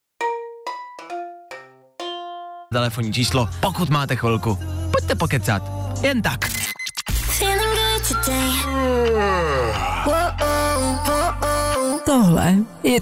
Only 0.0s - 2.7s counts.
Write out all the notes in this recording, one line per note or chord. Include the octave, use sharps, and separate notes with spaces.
A#4
B5
E3
F4
C3
F4